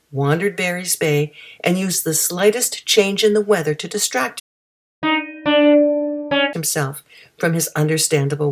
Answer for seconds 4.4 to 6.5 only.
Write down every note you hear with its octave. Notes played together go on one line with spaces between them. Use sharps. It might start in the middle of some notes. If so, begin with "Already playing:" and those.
D#4
D4
C#4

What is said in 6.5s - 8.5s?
himself from his understandable